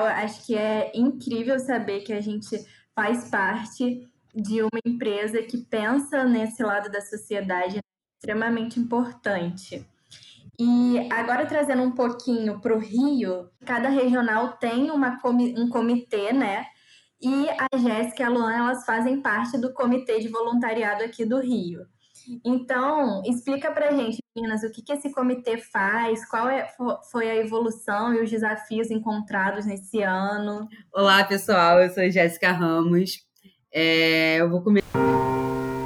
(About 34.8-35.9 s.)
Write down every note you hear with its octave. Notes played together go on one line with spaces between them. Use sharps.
C3 A#4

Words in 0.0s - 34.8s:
Acho que é incrível saber que a gente faz parte de uma empresa que pensa nesse lado da sociedade extremamente importante. E agora trazendo um pouquinho para o Rio, cada regional tem uma, um comitê, né? E a Jéssica e a Luana, elas fazem parte do comitê de voluntariado aqui do Rio. Então, explica para gente, meninas, o que, que esse comitê faz, qual é, foi a evolução e os desafios encontrados nesse ano. Olá, pessoal, eu sou Jéssica Ramos. É, eu vou,